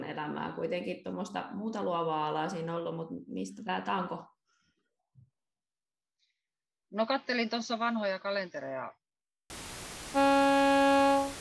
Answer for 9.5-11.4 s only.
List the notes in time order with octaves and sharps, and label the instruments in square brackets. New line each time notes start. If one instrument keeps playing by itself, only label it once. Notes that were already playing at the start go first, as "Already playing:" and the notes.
[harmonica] C#4